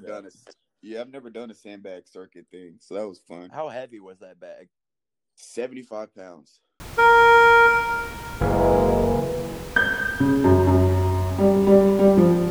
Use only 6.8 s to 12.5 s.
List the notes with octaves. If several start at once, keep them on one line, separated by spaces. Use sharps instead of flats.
A#4
F#1 E3 G#3 A#3 E4
G6
C#3
F#2
F#2
G3
G3
G3
F3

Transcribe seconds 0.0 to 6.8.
done a yeah, I've never done a sandbag circuit thing, so that was fun. How heavy was that bag? Seventy five pounds.